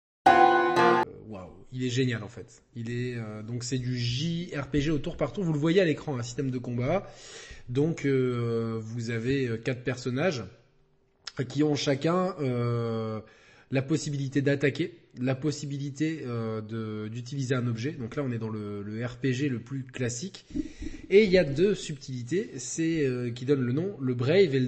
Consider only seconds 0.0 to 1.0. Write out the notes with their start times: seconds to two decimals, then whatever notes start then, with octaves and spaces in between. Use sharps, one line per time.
0.26 E3 B3 F4 F#5 G5 F#6
0.76 F3 A#3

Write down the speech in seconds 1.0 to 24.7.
waouh, il est génial en fait. Il est euh, donc c'est du JRPG au tour par tour. Vous le voyez à l'écran, un système de combat. Donc euh, vous avez quatre personnages qui ont chacun la possibilité d'attaquer, la possibilité de d'utiliser un objet. Donc là on est dans le, le, RPG le plus classique. Et il y a deux subtilités, c'est qui donnent le nom, le Brave et le